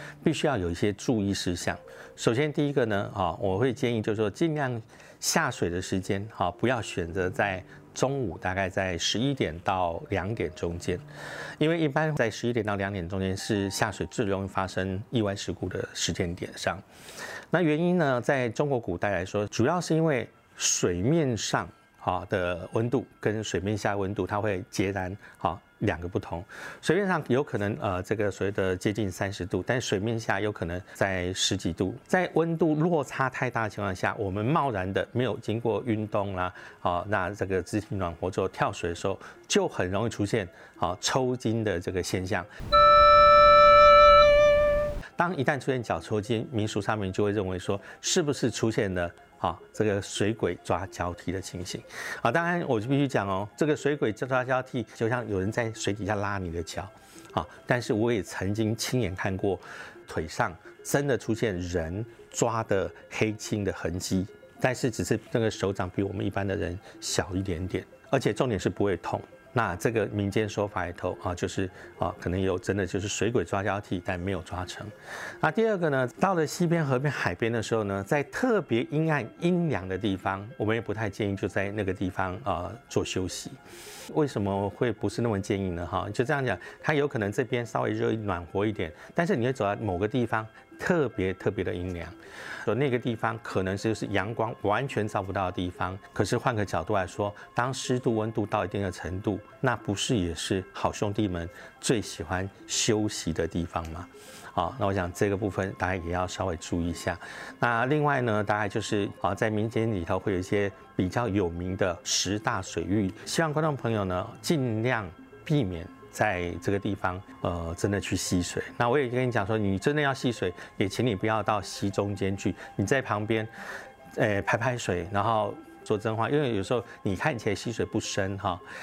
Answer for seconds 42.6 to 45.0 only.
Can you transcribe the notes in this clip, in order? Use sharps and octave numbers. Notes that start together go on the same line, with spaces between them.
D5 E6